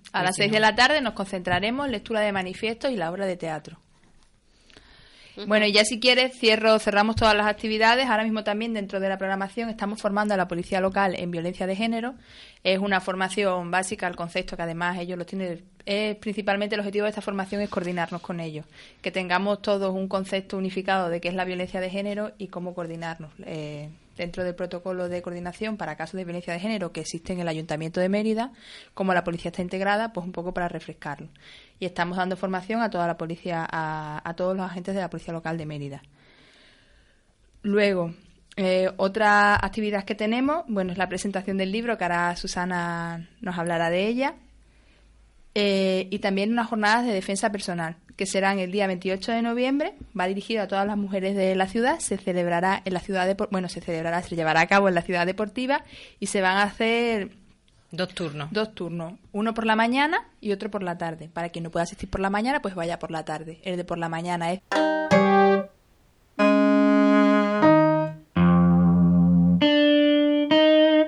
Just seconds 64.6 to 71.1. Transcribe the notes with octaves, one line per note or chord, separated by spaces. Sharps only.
G3 D#4
G3 G4 G#4 C#5
G#3 C#4
D#3 D#4
F2
D4
D#4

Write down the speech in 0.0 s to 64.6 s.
a las seis de la tarde nos concentraremos en lectura de manifiestos y la obra de teatro. Bueno, y ya si quieres, cierro, cerramos todas las actividades. Ahora mismo también dentro de la programación estamos formando a la policía local en violencia de género. Es una formación básica al concepto que además ellos lo tienen. Es, principalmente el objetivo de esta formación es coordinarnos con ellos, que tengamos todos un concepto unificado de qué es la violencia de género y cómo coordinarnos. Eh, dentro del protocolo de coordinación para casos de violencia de género que existe en el Ayuntamiento de Mérida, como la policía está integrada, pues un poco para refrescarlo. Y estamos dando formación a toda la policía, a, todos los agentes de la policía local de Mérida. Luego, eh, otra actividad que tenemos, bueno, es la presentación del libro, que ahora Susana nos hablará de ella, eh, y también unas jornadas de defensa personal que serán el día 28 de noviembre, va dirigido a todas las mujeres de la ciudad, se celebrará en la ciudad de, bueno, se celebrará, se llevará a cabo en la ciudad deportiva y se van a hacer dos turnos. Dos turnos, uno por la mañana y otro por la tarde. Para quien no pueda asistir por la mañana, pues vaya por la tarde. El de por la mañana es